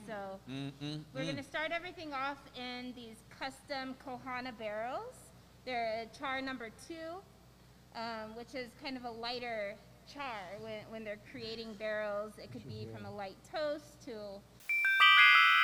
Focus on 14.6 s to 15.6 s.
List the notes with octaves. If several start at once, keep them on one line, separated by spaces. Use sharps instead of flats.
D7
G6
D6 D#6 B6 D7 F#7 G7
F#6 G#6 C7 D#7 E7
E6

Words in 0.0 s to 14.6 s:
So Mm-mm. we're going to mm. start everything off in these custom Kohana barrels. They're char number two, um, which is kind of a lighter char when, when they're creating barrels. It could be from a light toast to